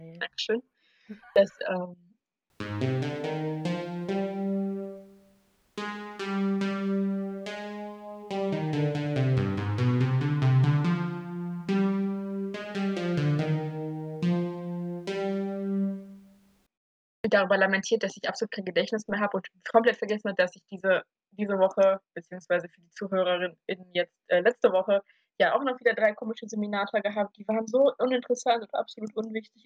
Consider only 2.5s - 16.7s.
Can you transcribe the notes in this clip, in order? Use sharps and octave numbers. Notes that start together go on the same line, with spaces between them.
G#2
C3
D3
D#3
F3
G3
G#3
G3
G3
G#3
G3
D#3
D3
D3
C3
G2
G#2
B2
C3
D3
C3
D3
F3
G3
G#3
G3
F3
D3
D#3
F3
G3